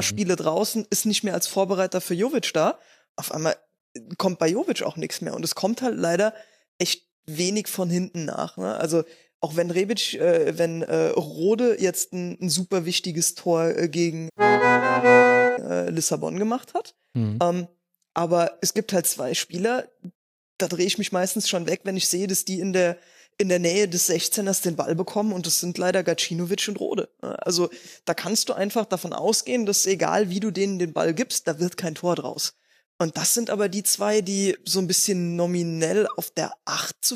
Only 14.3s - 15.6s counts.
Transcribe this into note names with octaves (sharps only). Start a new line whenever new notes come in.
B2 G#3 G#4
B2 B3 B4
B2 C4 C5
B2 B3 B4
B2